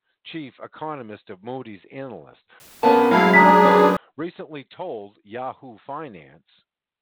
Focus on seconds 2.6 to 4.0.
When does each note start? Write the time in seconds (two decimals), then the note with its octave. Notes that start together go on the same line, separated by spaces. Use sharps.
2.83 A#2 A#3 B3 C#4 A5
3.11 F#3 G#3 A3 C#4 E4 F5
3.33 D4 G#4 A#5 B6
3.63 F#3 C#4 B4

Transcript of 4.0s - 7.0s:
recently told Yahoo Finance